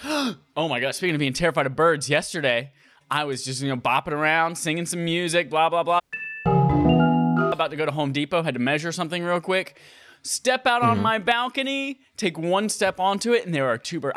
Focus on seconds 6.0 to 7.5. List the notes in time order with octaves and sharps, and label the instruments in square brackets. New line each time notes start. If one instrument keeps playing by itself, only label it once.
[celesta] A6 E7
[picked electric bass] C#3 F3 [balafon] E3 G4 [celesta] A#4 G#5
[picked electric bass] D#2 C3 [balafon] D4 F4
[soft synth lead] E3 [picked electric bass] B3 [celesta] E5 F7
[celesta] E5 G#5 F6
[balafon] F4 G4 E5 [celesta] D#6 F6